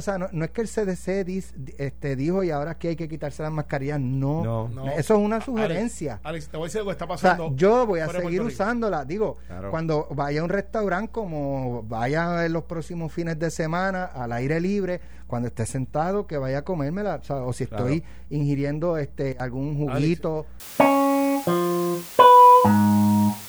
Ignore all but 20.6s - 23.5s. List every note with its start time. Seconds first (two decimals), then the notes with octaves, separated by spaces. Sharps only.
20.80 C#4
21.47 F3
22.19 B4
22.65 G#2